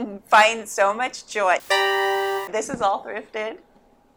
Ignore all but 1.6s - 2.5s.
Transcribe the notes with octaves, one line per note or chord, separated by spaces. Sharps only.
G4 D5 A#5 B5